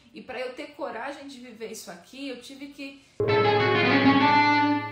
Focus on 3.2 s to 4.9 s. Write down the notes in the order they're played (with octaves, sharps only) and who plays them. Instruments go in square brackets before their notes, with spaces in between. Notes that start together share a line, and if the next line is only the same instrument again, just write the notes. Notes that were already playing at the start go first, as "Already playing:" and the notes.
Already playing: [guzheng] A2 G#3
[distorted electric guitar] A4
G#4
F#4
F4
B3
C#4
C#4
D4